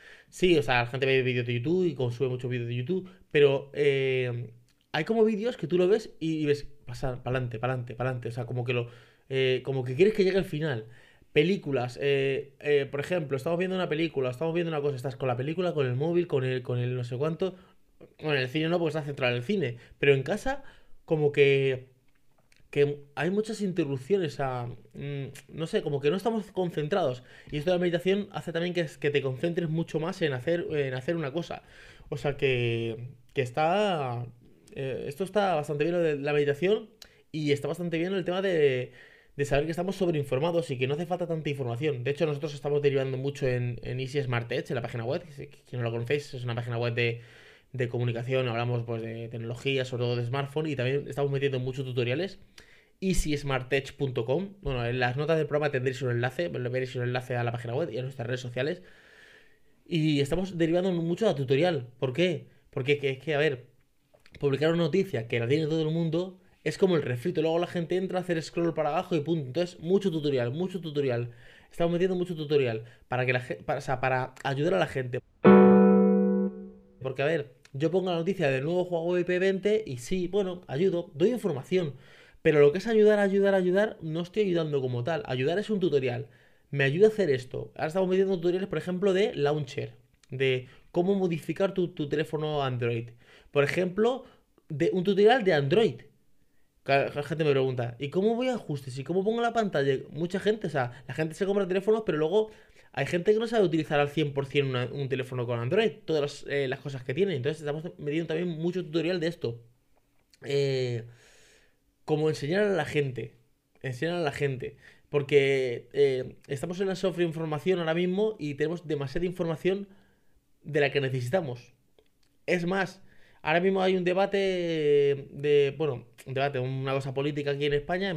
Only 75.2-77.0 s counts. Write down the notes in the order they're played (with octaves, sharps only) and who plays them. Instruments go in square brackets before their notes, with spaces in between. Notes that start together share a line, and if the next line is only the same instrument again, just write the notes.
[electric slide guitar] G3 F#4 A4 B4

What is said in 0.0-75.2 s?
sí, o sea, la gente ve vídeos de YouTube y consume muchos vídeos de YouTube, pero eh, hay como vídeos que tú lo ves y, ves pasar, para adelante, para adelante, para adelante, o sea, como que lo, eh, como que quieres que llegue al final. Películas, eh, eh, por ejemplo, estamos viendo una película, estamos viendo una cosa, estás con la película, con el móvil, con el, con el no sé cuánto. Bueno, en el cine no, porque estás centrado en el cine. Pero en casa, como que. que hay muchas interrupciones a. Mm, no sé, como que no estamos concentrados. Y esto de la meditación hace también que, que te concentres mucho más en hacer, en hacer una cosa. O sea que. que está. Eh, esto está bastante bien lo de la meditación. Y está bastante bien el tema de, de saber que estamos sobreinformados y que no hace falta tanta información. De hecho, nosotros estamos derivando mucho en, en Easy Smart Edge, en la página web. Si, no lo conocéis, es una página web de, de comunicación. Hablamos pues, de tecnología, sobre todo de smartphone. Y también estamos metiendo muchos tutoriales. easysmartedge.com. Bueno, en las notas del programa tendréis un enlace. Veréis un enlace a la página web y a nuestras redes sociales. Y estamos derivando mucho a tutorial. ¿Por qué? Porque es que, a ver, publicar una noticia que la tiene todo el mundo es como el refrito. Luego la gente entra a hacer scroll para abajo y punto. Entonces, mucho tutorial, mucho tutorial. Estamos metiendo mucho tutorial para que la para, para ayudar a la gente.